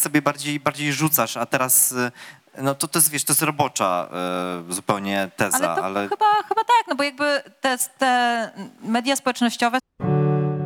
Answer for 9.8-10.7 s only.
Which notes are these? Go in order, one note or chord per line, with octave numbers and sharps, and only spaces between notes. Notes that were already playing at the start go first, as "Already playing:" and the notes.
D3 F#3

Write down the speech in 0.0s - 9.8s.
sobie bardziej, bardziej rzucasz, a teraz, e, no to, to jest, wiesz, to jest robocza e, zupełnie teza, Ale to ale... chyba, chyba tak, no bo jakby te, te media społecznościowe